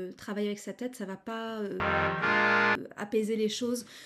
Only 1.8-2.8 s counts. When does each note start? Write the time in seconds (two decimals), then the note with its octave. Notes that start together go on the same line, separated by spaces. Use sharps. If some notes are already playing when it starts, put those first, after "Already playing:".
Already playing: F2 D#3 G3
2.20 A#2 G#3 D4 F4 A#4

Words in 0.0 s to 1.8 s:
travailler avec sa tête, ça va pas